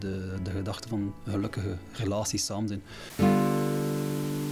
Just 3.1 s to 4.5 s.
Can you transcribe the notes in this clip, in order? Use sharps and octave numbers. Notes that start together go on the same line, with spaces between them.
D3 G3 B3 F4